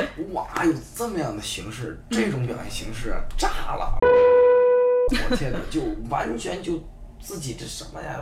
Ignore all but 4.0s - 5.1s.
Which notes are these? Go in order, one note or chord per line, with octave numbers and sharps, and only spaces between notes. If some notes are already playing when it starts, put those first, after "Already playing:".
B4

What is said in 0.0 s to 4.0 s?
哇，有这么样的形式，这种表现形式啊，炸了！